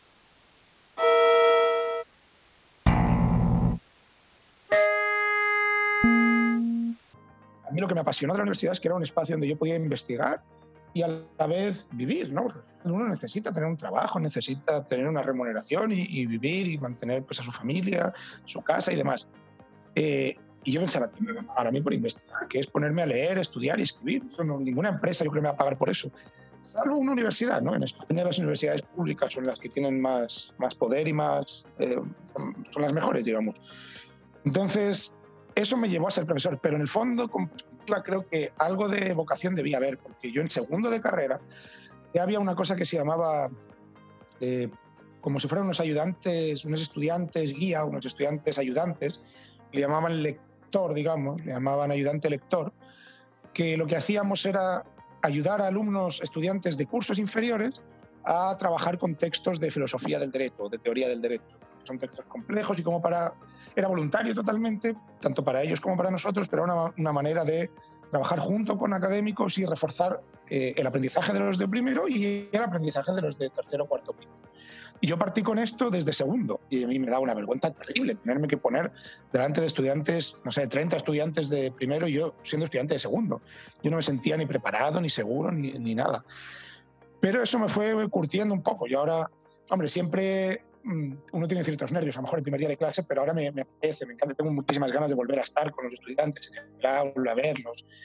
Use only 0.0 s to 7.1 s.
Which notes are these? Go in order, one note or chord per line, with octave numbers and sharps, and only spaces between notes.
A#4 E5
E1 A#1
G#4 D#5
A#3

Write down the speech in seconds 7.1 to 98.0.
a mí lo que me apasionó de la universidad es que era un espacio donde yo podía investigar y a la vez vivir, ¿no? Uno necesita tener un trabajo, necesita tener una remuneración y, vivir y mantener pues, a su familia, su casa y demás. Eh, y yo pensaba, para mí por investigar, que es ponerme a leer, estudiar y escribir. ninguna empresa yo creo me va a pagar por eso. Salvo una universidad, ¿no? En España las universidades públicas son las que tienen más, más poder y más... Eh, son las mejores, digamos. Entonces, eso me llevó a ser profesor, pero en el fondo, creo que algo de vocación debía haber, porque yo en segundo de carrera ya había una cosa que se llamaba, eh, como si fueran unos ayudantes, unos estudiantes guía, unos estudiantes ayudantes, le llamaban lectores digamos, le llamaban ayudante lector, que lo que hacíamos era ayudar a alumnos, estudiantes de cursos inferiores, a trabajar con textos de filosofía del derecho, de teoría del derecho. Son textos complejos y como para... Era voluntario totalmente, tanto para ellos como para nosotros, pero era una, manera de trabajar junto con académicos y reforzar eh, el aprendizaje de los de primero y el aprendizaje de los de tercero, cuarto, quinto. Y yo partí con esto desde segundo y a mí me daba una vergüenza terrible tenerme que poner delante de estudiantes, no sé, 30 estudiantes de primero y yo siendo estudiante de segundo. Yo no me sentía ni preparado, ni seguro, ni, ni nada. Pero eso me fue curtiendo un poco y ahora, hombre, siempre mm, uno tiene ciertos nervios, a lo mejor el primer día de clase, pero ahora me, me apetece, me encanta, tengo muchísimas ganas de volver a estar con los estudiantes en el aula, verlos.